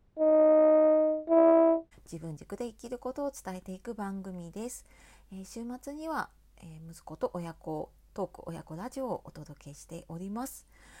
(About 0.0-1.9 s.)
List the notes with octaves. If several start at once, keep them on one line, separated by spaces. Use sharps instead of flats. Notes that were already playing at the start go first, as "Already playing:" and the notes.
D#4
E4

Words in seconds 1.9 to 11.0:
自分軸で生きることを伝えていく番組です。えー、週末には、えー、息子と親子トーク親子ラジオをお届けしております。